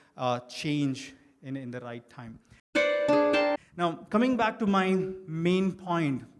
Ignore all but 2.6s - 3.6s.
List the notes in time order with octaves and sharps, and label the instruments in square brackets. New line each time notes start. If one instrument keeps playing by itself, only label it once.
[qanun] B4 C5 D5 F#5
D4 G#4
A#4 G5 A5 C6